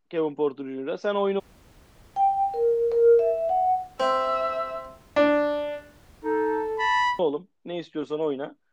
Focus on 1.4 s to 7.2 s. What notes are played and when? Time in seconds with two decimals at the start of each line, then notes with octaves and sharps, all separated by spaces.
2.16 G5
2.54 A#4
2.92 A#4
3.19 E5
3.49 F#5
4.00 C4 E5 E6
5.16 D4
6.24 D#4 A4
6.79 A5 B5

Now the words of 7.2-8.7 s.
oğlum. Ne istiyorsan oyna.